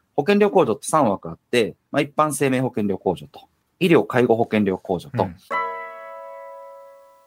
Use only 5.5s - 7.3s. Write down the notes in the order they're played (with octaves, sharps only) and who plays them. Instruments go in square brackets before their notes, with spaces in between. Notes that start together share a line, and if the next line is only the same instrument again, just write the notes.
[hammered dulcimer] C#5 E5 B5